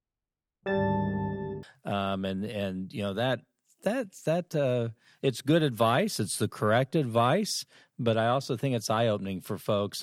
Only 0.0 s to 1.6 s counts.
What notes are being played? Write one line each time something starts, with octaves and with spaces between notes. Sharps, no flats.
G#1 D2 G3 A5 A6